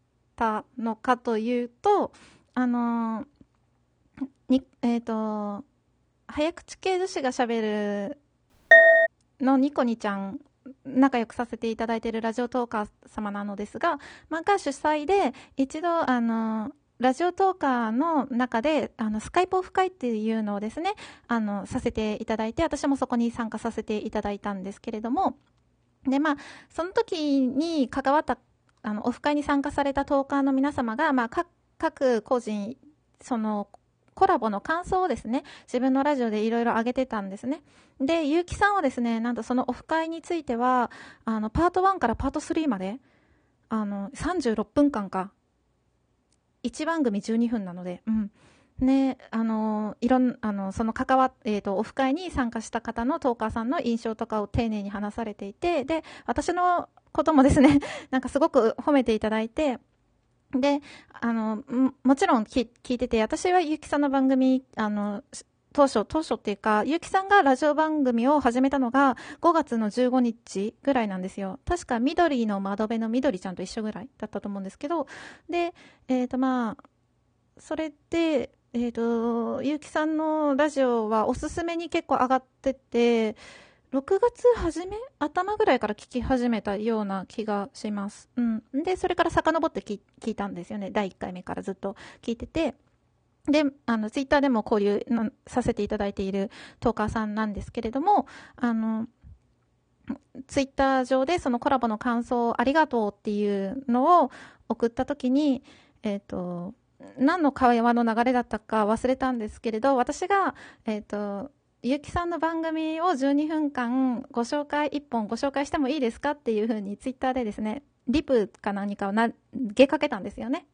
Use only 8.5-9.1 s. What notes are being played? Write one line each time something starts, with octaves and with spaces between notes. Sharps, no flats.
E5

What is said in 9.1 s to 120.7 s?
のニコニちゃん仲良くさせていただいているラジオトーカー様なのですが、まあ、が主催で、一度、あの、ラジオトーカーの中で、あの、スカイプオフ会っていうのをですね、あの、させていただいて、私もそこに参加させていただいたんですけれども、で、まあ、その時に関わった、あの、オフ会に参加されたトーカーの皆様が、まあ、各、各個人、その、コラボの感想をですね、自分のラジオでいろいろ上げてたんですね。で、ゆうきさんはですね、なんとそのオフ会については、あの、パート1からパート3まで、あの、36分間か。1番組12分なので、うん。ね、あの、いろん、あの、その関わっ、えっ、と、オフ会に参加した方のトーカーさんの印象とかを丁寧に話されていて、で、私のこともですね、なんかすごく褒めていただいて、で、あの、もちろん聞聞いてて、私はゆうきさんの番組、あの、当初、当初っていうか、ゆうきさんがラジオ番組を始めたのが5月の15日ぐらいなんですよ。確か緑の窓辺の緑ちゃんと一緒ぐらいだったと思うんですけど、で、えっ、とまあ、それで、えっ、と、ゆうきさんのラジオはおすすめに結構上がってて、6月初め？頭ぐらいから聞き始めたような気がします。うん。で、それから遡って聞いたんですよね。第1回目からずっと聞いてて。で、あの、ツイッターでも交流させていただいているトーカーさんなんですけれども、あの、ツイッター上でそのコラボの感想ありがとうっていうのを送ったときに、えっ、と、何の会話の流れだったか忘れたんですけれど、私が、えっ、ー、と、ゆきさんの番組を12分間ご紹介、1本ご紹介してもいいですかっていうふうにツイッターでですね、リプか何かを投げかけたんですよね。